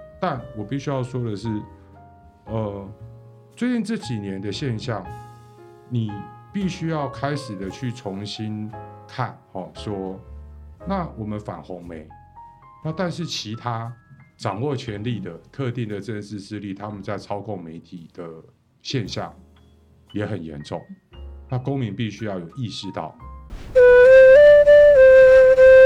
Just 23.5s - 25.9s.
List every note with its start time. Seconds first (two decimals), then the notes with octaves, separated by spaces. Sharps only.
23.76 C5
23.79 B4
24.06 C5
24.36 D5
24.66 D5
24.96 C5
25.57 C5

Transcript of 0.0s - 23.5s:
但我必须要说的是，呃，最近这几年的现象，你必须要开始的去重新看哦，说那我们反红梅，那但是其他掌握权力的特定的政治势力，他们在操控媒体的现象也很严重。那公民必须要有意识到